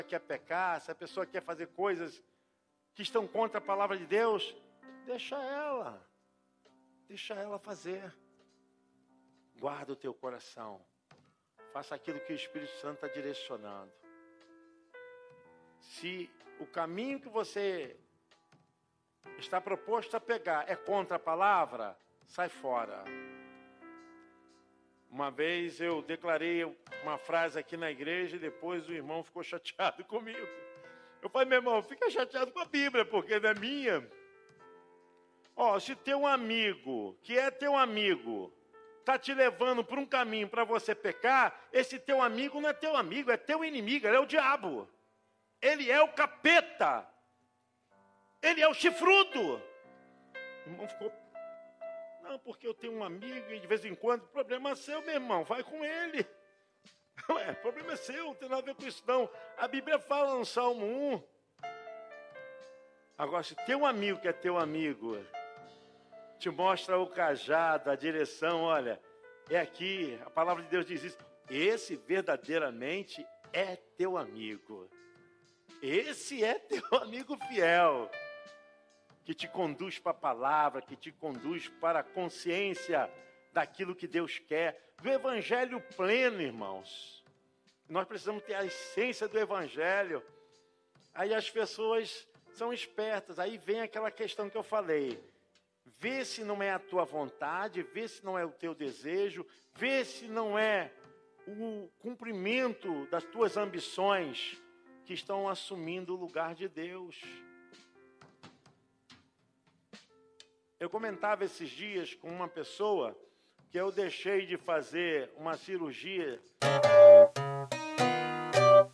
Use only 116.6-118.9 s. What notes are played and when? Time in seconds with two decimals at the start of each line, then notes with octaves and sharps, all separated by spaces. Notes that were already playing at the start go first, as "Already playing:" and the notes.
116.62 C#3 A3 C#4 D4
116.83 A2 D4 G#4 D5
117.36 C#3
117.72 D#4
117.98 D#3 B3 F4
118.53 B2 G4 G#4 D5